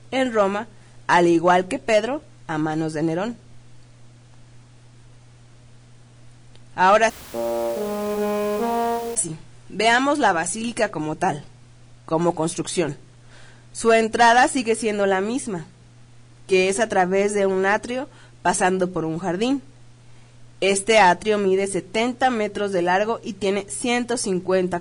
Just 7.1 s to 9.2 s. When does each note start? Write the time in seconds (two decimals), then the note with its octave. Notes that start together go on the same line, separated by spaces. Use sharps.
7.34 A#2
7.76 G#3
8.17 G#3
8.59 A#3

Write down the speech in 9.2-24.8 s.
sí, Veamos la basílica como tal, como construcción. Su entrada sigue siendo la misma, que es a través de un atrio pasando por un jardín. Este atrio mide 70 metros de largo y tiene 150